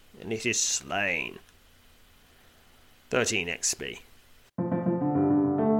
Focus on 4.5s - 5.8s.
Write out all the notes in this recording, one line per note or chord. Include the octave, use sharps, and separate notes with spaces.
F3
F3
F3
D3
G2
G2
D3
A3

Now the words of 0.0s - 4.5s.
And it is slain. 13 XP.